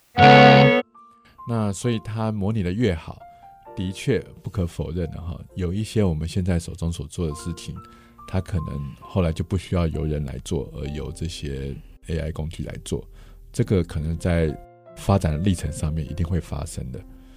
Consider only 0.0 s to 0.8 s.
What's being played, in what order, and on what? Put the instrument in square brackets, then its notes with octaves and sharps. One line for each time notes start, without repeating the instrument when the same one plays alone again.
[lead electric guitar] C#2 F#2 [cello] B3 [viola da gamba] A4 C#5 [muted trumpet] F#5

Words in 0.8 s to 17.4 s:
那所以它模拟的越好，的确不可否认的哈，有一些我们现在手中所做的事情，它可能后来就不需要由人来做，而由这些 AI 工具来做。这个可能在发展的历程上面一定会发生的。